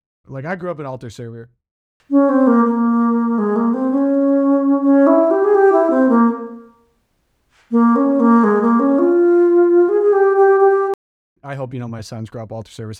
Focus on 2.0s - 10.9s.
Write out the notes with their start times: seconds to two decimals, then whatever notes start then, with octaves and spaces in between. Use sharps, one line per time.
2.11 C#4
2.29 C4
2.47 A#3
2.65 A#3
3.38 G#3
3.56 A#3
3.74 C4
3.91 C#4
4.82 C#4
5.07 E4
5.31 G4
5.44 G#4
5.55 G4
5.72 E4
5.90 C4
6.09 A#3
7.71 A#3
7.96 C#4
8.20 A#3
8.44 G#3
8.62 A#3
8.80 C#4
8.99 F4
9.89 G#4
10.02 G#4
10.13 G4
10.37 G4
10.61 G4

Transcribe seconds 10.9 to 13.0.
I hope you know my sons grew up altar service.